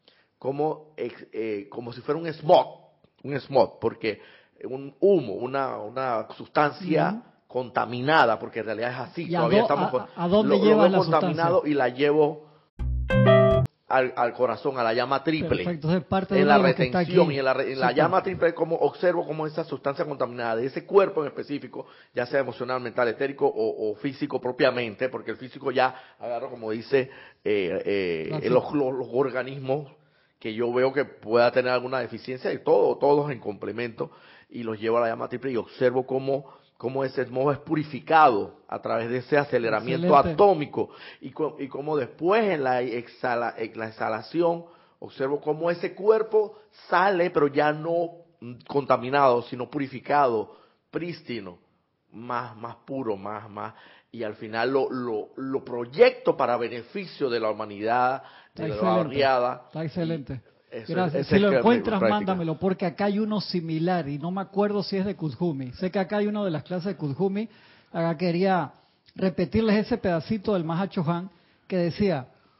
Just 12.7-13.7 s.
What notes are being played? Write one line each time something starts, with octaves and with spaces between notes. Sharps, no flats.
B1
B2 G3 C5
G4 D#5 E5
F2 C3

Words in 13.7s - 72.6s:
al, corazón, a la llama triple. parte en la retención y en la, llama triple, como observo como esa sustancia contaminada de ese cuerpo en específico, ya sea emocional, mental, etérico o, físico propiamente, porque el físico ya agarro, como dice, eh, eh, los, organismos que yo veo que pueda tener alguna deficiencia y todo, todos en complemento, y los llevo a la llama triple y observo cómo cómo ese modo es purificado a través de ese aceleramiento atómico y, y cómo después en la, exhala, en la exhalación observo cómo ese cuerpo sale pero ya no contaminado sino purificado, prístino, más, más puro, más, más y al final lo, lo, lo proyecto para beneficio de la humanidad, de la barriada. Está excelente. Gracias. si lo encuentras, mándamelo, porque acá hay uno similar y no me acuerdo si es de Kuzhumi. Sé que acá hay uno de las clases de Kuzhumi. Acá quería repetirles ese pedacito del Mahacho Han que decía,